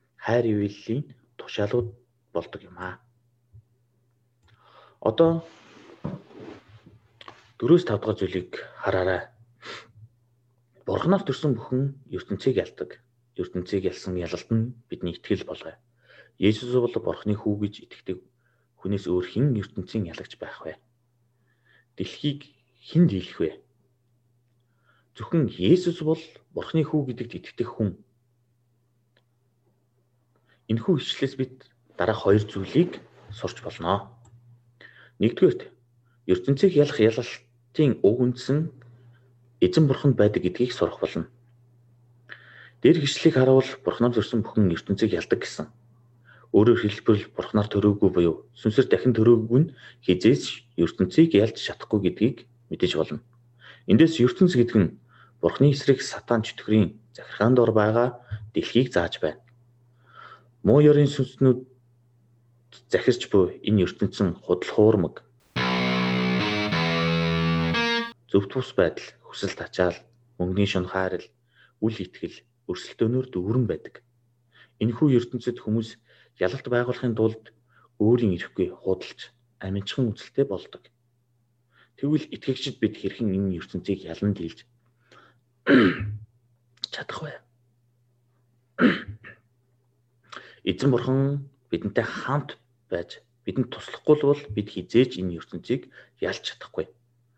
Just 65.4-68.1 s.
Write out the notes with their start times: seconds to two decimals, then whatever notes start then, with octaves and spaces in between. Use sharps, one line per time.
65.56 B1
66.40 G#2
66.72 E2
67.74 A#3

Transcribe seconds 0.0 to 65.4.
хайр ивэлийн тушаалууд болдог юм аа. Одоо 4-5 дахь зүйлийг хараарай. Бурханаас төрсэн бүхэн ертөнцийг ялдаг. ертөнцийг ялсан ялалт нь бидний итгэл болгоё. Есүс бол Бурхны хүү гэж итгэдэг хүнээс өөр хэн ертөнцийн ялагч байх вэ? Дэлхийг хэн дийлэх вэ? Зөвхөн Есүс бол Бурхны хүү гэдэгт итгэдэг хүн. Энэхүү ишлээс бид дараах хоёр зүйлийг сурч болно. Нэгдүгээрт ертөнцийг ялах ялалтын уг үндсэн эзэн бурханд байдаг гэдгийг сурах болно. Дээр хичлийг харуул бурхнаар зөрсөн бүхэн ертөнцийг ялдаг гэсэн. Өөрөөр хэлбэл бурхнаар төрөөгүй буюу сүнсээр дахин төрөөгүй нь хизээс ертөнцийг ялж чадахгүй гэдгийг мэдэж болно. Эндээс ертөнц гэдэг нь Бурхны эсрэг сатан чөтгөрийн захиргаанд ор байгаа дэлхийг зааж байна. Муу ёрын сүнснүүд захирч буй энэ ертөнцийн худал хуурмаг,